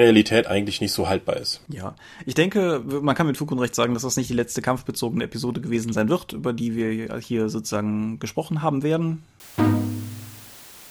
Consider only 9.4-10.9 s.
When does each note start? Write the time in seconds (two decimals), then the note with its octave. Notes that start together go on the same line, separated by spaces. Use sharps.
9.58 G#2 B2 A#3 B3 D#4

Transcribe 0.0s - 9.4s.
Realität eigentlich nicht so haltbar ist. Ja, ich denke, man kann mit Fug und Recht sagen, dass das nicht die letzte kampfbezogene Episode gewesen sein wird, über die wir hier sozusagen gesprochen haben werden.